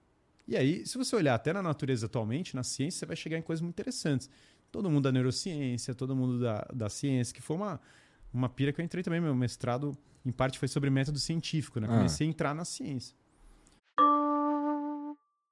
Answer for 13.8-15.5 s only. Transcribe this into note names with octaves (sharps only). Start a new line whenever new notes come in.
D4 D6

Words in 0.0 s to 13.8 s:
E aí, se você olhar até na natureza atualmente, na ciência, você vai chegar em coisas muito interessantes. Todo mundo da neurociência, todo mundo da, da ciência, que foi uma, uma pira que eu entrei também. Meu mestrado, em parte, foi sobre método científico. Né? Ah. Comecei a entrar na ciência.